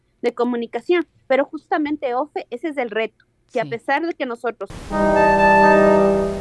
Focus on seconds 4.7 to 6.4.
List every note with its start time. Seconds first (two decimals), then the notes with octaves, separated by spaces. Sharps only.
4.91 E3 G3 D#4
5.15 A5
5.38 A5
5.62 D#4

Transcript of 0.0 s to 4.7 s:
de comunicación, pero justamente, Ofe, ese es el reto que a pesar de que nosotros